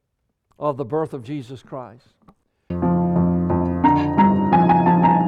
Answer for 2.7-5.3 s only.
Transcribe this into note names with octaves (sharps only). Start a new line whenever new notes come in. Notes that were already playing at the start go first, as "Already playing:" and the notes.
Already playing: F2
F3
F2
F2
D3 A#5
G2 A#5
F3 G#5
G#5
F3 A5
A#5